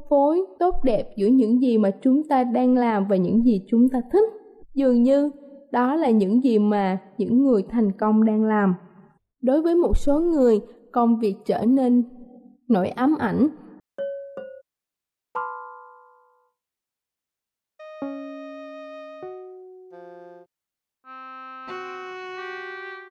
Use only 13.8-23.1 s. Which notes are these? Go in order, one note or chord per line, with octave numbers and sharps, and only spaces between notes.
C#5
C5
B4 A5 B5 C6 D6 F6
D#5
C#4
F#4
F3
C4
F#4
G4